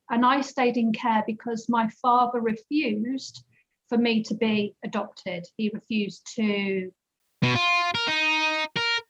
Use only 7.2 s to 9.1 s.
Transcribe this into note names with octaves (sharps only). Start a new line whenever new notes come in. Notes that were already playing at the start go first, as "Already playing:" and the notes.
B2
F4
A#4
D#4
A#4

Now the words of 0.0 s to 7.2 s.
and I stayed in care because my father refused for me to be adopted. He refused to